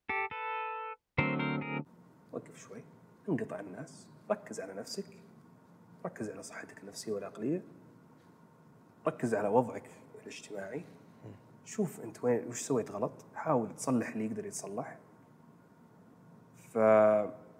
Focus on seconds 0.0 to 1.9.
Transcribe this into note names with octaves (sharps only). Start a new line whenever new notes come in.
G4 A4
A4 B4
D3 F#3 A3 C4 A#4 C5
A#4 C5
G#4 A#4